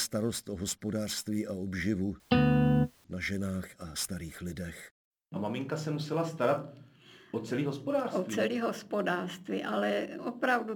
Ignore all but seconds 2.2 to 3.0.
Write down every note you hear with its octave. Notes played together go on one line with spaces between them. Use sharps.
D2 G2 B3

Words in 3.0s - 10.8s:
na ženách a starých lidech. A maminka se musela starat o celé hospodářství? O celé hospodářství, ale opravdu